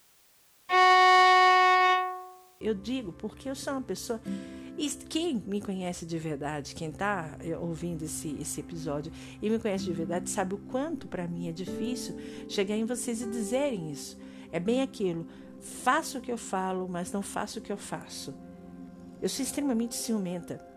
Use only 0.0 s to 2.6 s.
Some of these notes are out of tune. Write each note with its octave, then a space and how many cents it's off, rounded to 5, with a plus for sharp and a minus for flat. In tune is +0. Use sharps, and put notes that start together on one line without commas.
F#4 -5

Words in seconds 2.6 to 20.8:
Eu digo porque eu sou uma pessoa. E quem me conhece de verdade, quem está eh, ouvindo esse, esse episódio e me conhece de verdade, sabe o quanto para mim é difícil chegar em vocês e dizerem isso. É bem aquilo. Faço o que eu falo, mas não faço o que eu faço. Eu sou extremamente ciumenta.